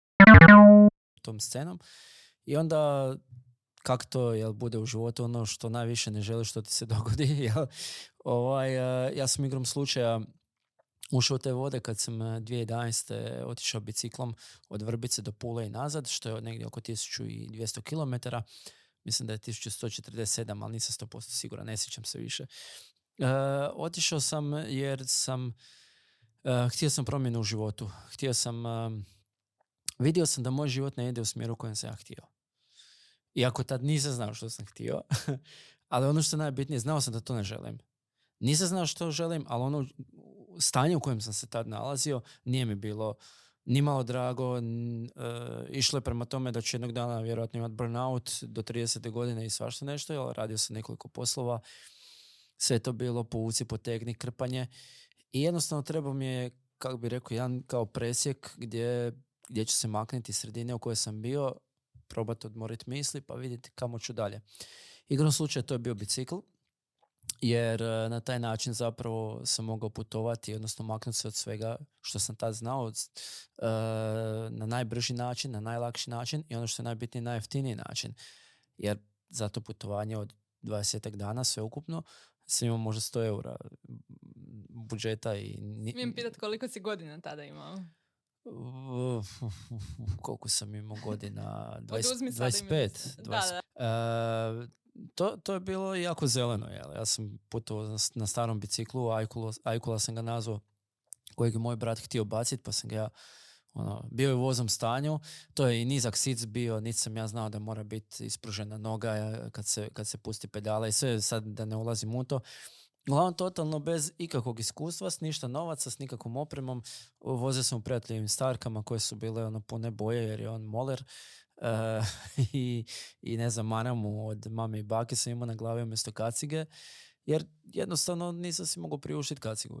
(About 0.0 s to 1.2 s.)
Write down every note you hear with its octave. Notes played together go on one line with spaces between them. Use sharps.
G3
A3
F#2
E3
G#3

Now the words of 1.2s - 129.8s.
tom scenom. I onda kako to jel, bude u životu ono što najviše ne želiš što ti se dogodi. Jel? Ovaj, uh, ja sam igrom slučaja ušao te vode kad sam 2011. Eh, otišao biciklom od Vrbice do Pule i nazad, što je negdje oko 1200 km. Mislim da je 1147, ali nisam 100% siguran, ne sjećam se više. Uh, otišao sam jer sam uh, htio sam promjenu u životu. Htio sam vidio sam da moj život ne ide u smjeru kojem sam ja htio. Iako tad nisam znao što sam htio, ali ono što je najbitnije, znao sam da to ne želim. Nisam znao što želim, ali ono stanje u kojem sam se tad nalazio nije mi bilo ni malo drago. Uh, išlo je prema tome da ću jednog dana vjerojatno imati burnout do 30. godine i svašta nešto, jer radio sam nekoliko poslova. Sve to bilo povuci, potegni, krpanje. I jednostavno treba mi je, kako bi rekao, jedan kao presjek gdje, gdje ću se maknuti sredine u kojoj sam bio, probati odmoriti misli pa vidjeti kamo ću dalje. Igrom slučaja to je bio bicikl jer e, na taj način zapravo sam mogao putovati, odnosno maknuti se od svega što sam tad znao e, na najbrži način, na najlakši način i ono što je najbitniji, najjeftiniji način. Jer za to putovanje od 20 dana sve ukupno sam imao možda 100 eura budžeta. I... Smijem pitat koliko si godina tada imao? koliko sam imao godina? 20, 25. 20. Uh, to, to je bilo jako zeleno. Jel? Ja sam putovao na starom biciklu, Ajkula, Ajkula sam ga nazvao, kojeg je moj brat htio baciti, pa sam ga ja ono, bio je u vozom stanju, to je i nizak sic bio, niti sam ja znao da mora biti ispružena noga kad se, kad se pusti pedala i sve, sad da ne ulazim u to. Uglavnom, totalno bez ikakvog iskustva, s ništa novaca, s nikakvom opremom. Vozio sam u prijateljivim starkama koje su bile ono pune boje jer je on moler. Uh, i, i ne znam, maramu od mame i bake sam imao na glavi umjesto kacige, jer jednostavno nisam si mogao priuštiti kacigu.